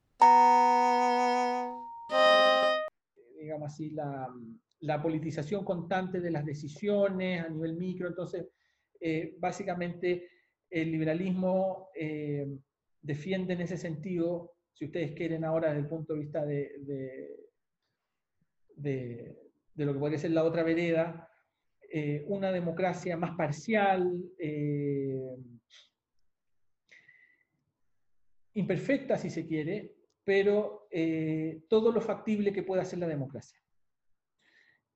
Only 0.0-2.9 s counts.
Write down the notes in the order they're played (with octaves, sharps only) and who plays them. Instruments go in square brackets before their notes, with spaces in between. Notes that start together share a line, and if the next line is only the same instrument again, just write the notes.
[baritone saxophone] B3 [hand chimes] A#5
[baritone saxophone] C4 [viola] D#5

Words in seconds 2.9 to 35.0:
digamos así, la, politización constante de las decisiones a nivel micro. Entonces, básicamente, el liberalismo defiende en ese sentido si ustedes quieren ahora desde el punto de vista de, de, lo que podría ser la otra vereda, eh, una democracia más parcial, eh, imperfecta si se quiere, pero eh, todo lo factible que pueda hacer la democracia.